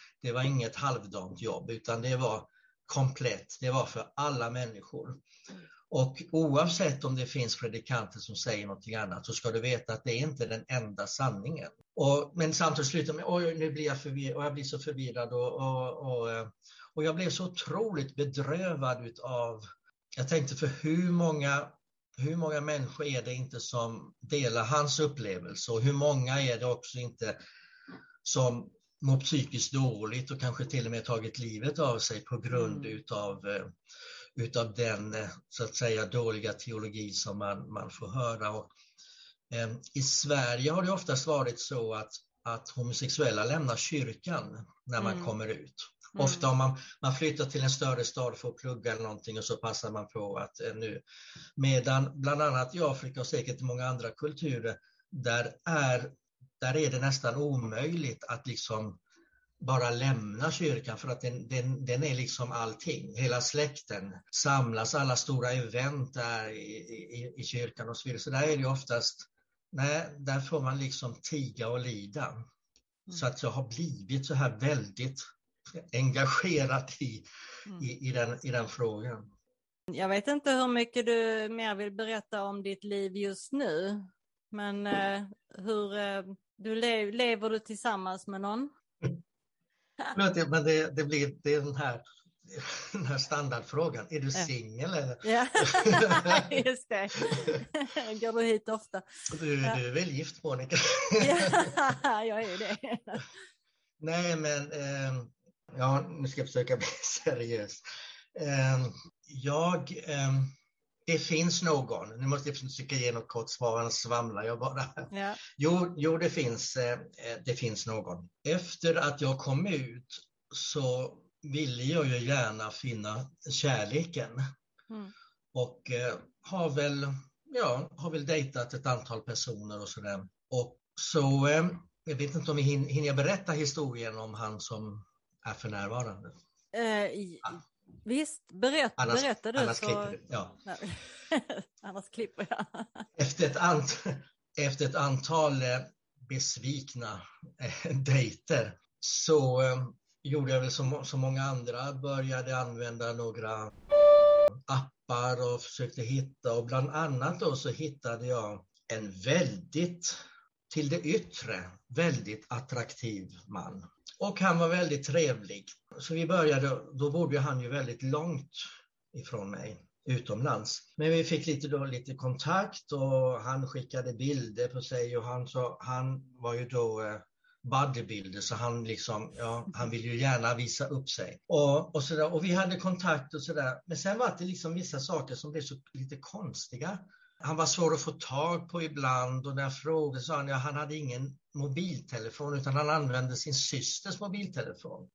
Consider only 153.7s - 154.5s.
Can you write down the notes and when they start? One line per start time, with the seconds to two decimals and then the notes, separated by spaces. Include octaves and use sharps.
153.91 D5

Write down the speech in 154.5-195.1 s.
appar och försökte hitta och bland annat då så hittade jag en väldigt, till det yttre, väldigt attraktiv man. Och han var väldigt trevlig. Så vi började, då bodde han ju väldigt långt ifrån mig utomlands. Men vi fick lite, då, lite kontakt och han skickade bilder på sig och han, så, han var ju då eh, bodybuilder så han liksom, ja, han ville ju gärna visa upp sig. Och, och, så där, och vi hade kontakt och sådär. Men sen var det liksom vissa saker som blev så lite konstiga. Han var svår att få tag på ibland och när jag frågade sa han att ja, han hade ingen mobiltelefon utan han använde sin systers mobiltelefon.